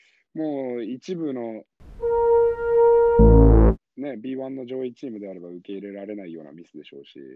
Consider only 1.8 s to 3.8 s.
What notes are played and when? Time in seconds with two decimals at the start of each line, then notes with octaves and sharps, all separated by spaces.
2.01 A#4
3.19 A1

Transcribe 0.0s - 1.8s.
もう一部の、